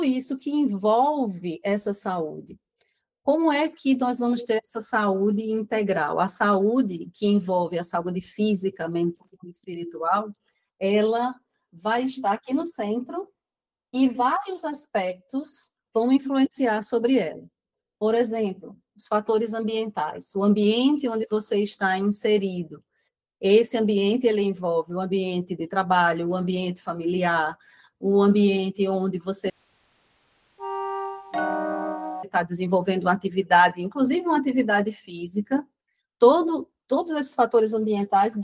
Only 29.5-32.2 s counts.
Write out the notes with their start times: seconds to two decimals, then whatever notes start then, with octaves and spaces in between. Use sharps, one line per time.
30.61 G4 A#5
31.34 F#3 G3 D#4 F5 G5 F#6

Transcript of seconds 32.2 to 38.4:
está desenvolvendo uma atividade, inclusive uma atividade física. Todo, todos esses fatores ambientais